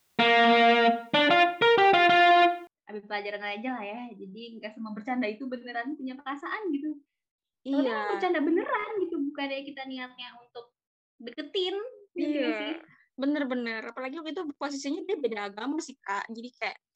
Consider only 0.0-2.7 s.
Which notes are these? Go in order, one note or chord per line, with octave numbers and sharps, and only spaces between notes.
A#3
D4
F4
A#4
G4
F4
F4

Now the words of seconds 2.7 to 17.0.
ambil pelajaran aja lah ya. Jadi nggak semua bercanda itu beneran punya perasaan gitu. Iya. bercanda beneran gitu bukannya kita niatnya untuk deketin gitu iya sih. bener-bener. Apalagi waktu itu posisinya dia beda agama sih kak. Jadi kayak